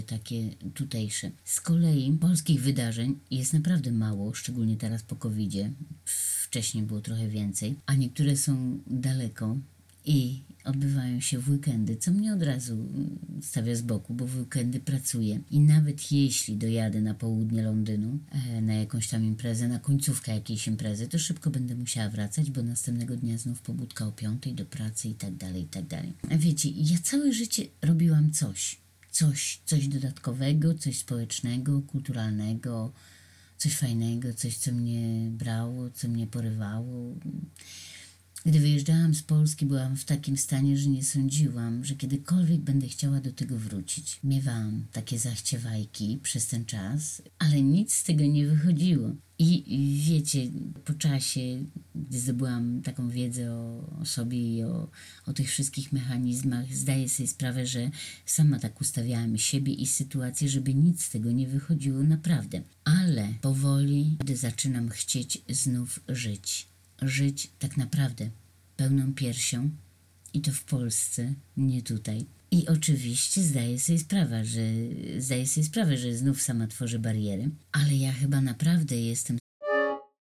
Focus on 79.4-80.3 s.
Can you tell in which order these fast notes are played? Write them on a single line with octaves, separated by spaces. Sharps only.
D5 G#4 C#4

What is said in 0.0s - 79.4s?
takie tutejsze. Z kolei polskich wydarzeń jest naprawdę mało, szczególnie teraz po covid -zie. Wcześniej było trochę więcej, a niektóre są daleko i odbywają się w weekendy, co mnie od razu stawia z boku, bo w weekendy pracuję i nawet jeśli dojadę na południe Londynu e, na jakąś tam imprezę, na końcówkę jakiejś imprezy, to szybko będę musiała wracać, bo następnego dnia znów pobudka o piątej do pracy i tak dalej, i tak dalej. Wiecie, ja całe życie robiłam coś, coś, coś dodatkowego, coś społecznego, kulturalnego, coś fajnego, coś, co mnie brało, co mnie porywało. Gdy wyjeżdżałam z Polski, byłam w takim stanie, że nie sądziłam, że kiedykolwiek będę chciała do tego wrócić. Miewałam takie zachciewajki przez ten czas, ale nic z tego nie wychodziło. I wiecie, po czasie, gdy zdobyłam taką wiedzę o, sobie i o, o tych wszystkich mechanizmach, zdaję sobie sprawę, że sama tak ustawiałam siebie i sytuację, żeby nic z tego nie wychodziło naprawdę. Ale powoli, gdy zaczynam chcieć znów żyć żyć tak naprawdę pełną piersią i to w Polsce, nie tutaj. I oczywiście zdaję sobie sprawę, że zdaję sobie sprawę, że znów sama tworzę bariery, ale ja chyba naprawdę jestem